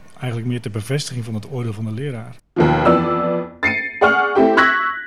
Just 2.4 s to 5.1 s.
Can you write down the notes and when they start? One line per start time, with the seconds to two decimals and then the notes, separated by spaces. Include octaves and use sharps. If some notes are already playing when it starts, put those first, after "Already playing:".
2.56 D#2 B2 F3
2.85 F2 E3 B3 D5 E6
3.63 A6 C7 C#7 D#7
4.01 G#4 D5 F#5 C#6 F6
4.35 A3 C4 E4 G4 G5
4.57 C#6 E6 F#6 G#6 A#6 B6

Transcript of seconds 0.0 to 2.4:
Eigenlijk meer ter bevestiging van het oordeel van de leraar.